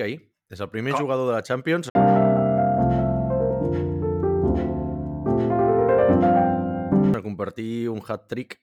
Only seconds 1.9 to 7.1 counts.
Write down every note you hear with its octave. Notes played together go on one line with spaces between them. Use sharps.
C3 G3 A#3 D4 F5
E5
E5
F5
C2 C3 F3 A3 F5
E5
C5
A#4
A#4
F2 D3 F3
A4
G4
D2 D3 A3 C4 F4
A#2 A3 C4 G4
F4
G4
A4
A#4
C5
D5
G2 F3 C4
F5
G5
D3 G3 C4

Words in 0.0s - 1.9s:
ahir. És el primer Com? jugador de la Champions